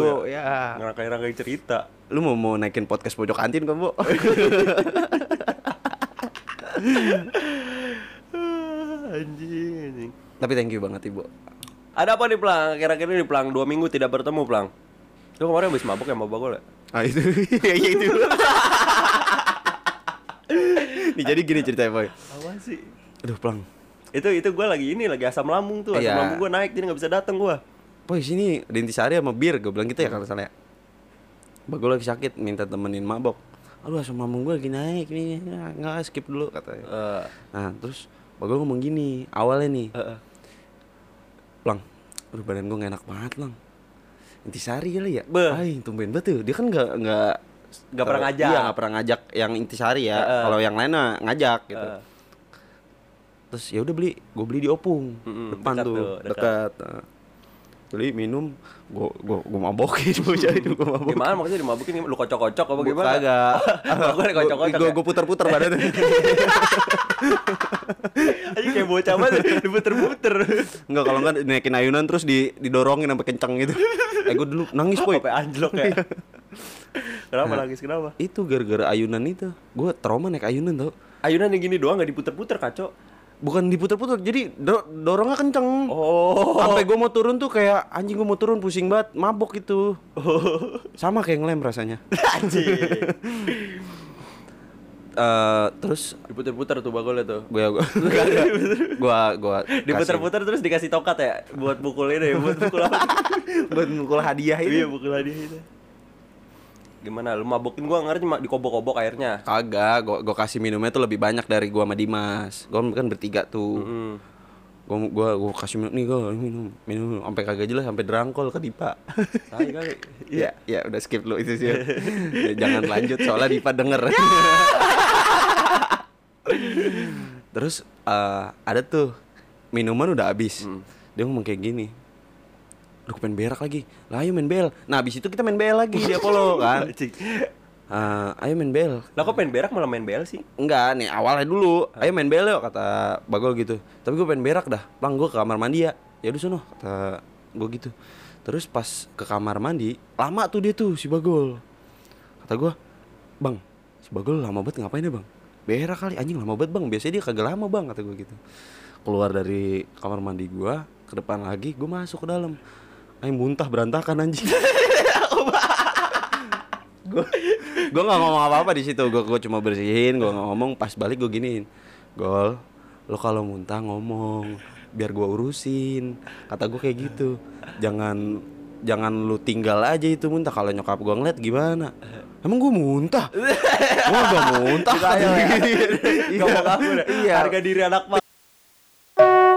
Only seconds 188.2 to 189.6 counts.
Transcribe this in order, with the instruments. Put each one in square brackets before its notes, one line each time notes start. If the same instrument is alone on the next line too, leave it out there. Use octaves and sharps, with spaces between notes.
[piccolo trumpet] F#4 [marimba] D#5